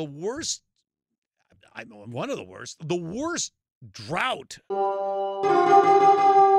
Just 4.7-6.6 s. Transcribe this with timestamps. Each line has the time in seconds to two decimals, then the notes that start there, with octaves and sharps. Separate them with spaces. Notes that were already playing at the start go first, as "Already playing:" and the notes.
Already playing: G3
5.43 G4
5.49 F4
5.66 G4
5.83 G4
6.00 G4
6.18 G4